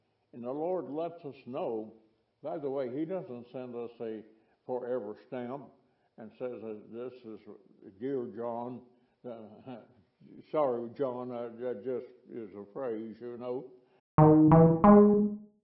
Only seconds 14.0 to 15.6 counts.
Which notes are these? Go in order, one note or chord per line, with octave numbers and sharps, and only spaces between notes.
D#3
E3
G#3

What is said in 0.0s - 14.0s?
and the Lord lets us know, by the way, He doesn't send us a forever stamp and says, This is dear John, uh, sorry, John, that just is a phrase, you know.